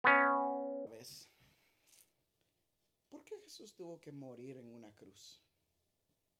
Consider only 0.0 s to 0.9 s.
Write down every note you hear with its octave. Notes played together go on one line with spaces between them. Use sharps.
B3 C#4